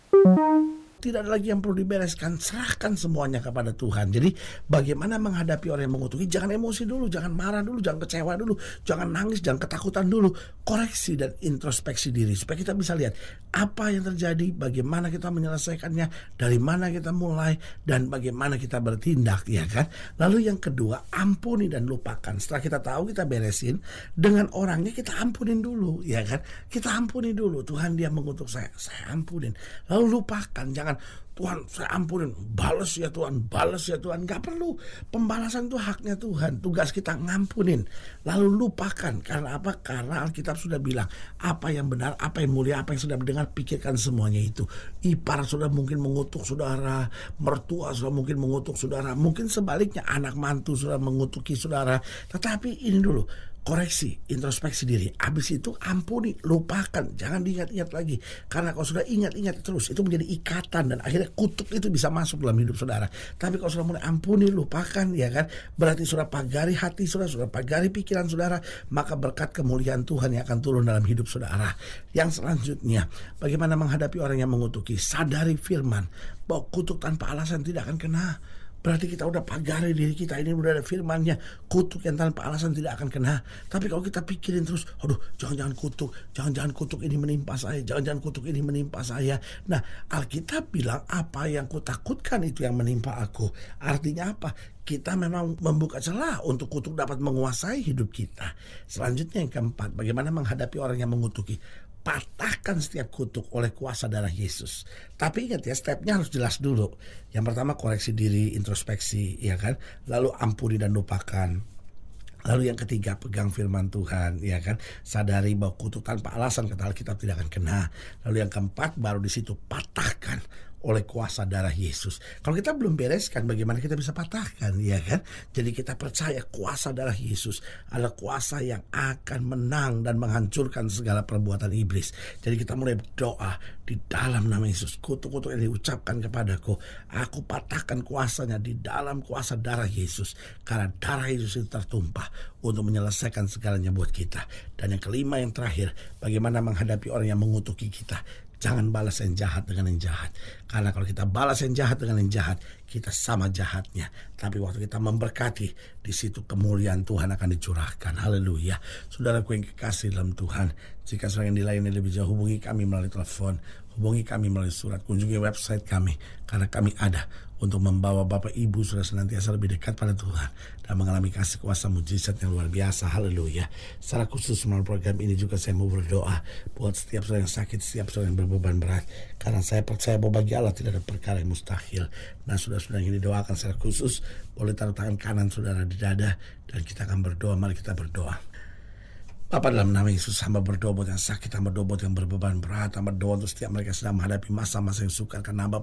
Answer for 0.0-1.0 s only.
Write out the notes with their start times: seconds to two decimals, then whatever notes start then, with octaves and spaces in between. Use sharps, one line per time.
0.13 G4
0.25 F#3
0.37 D#4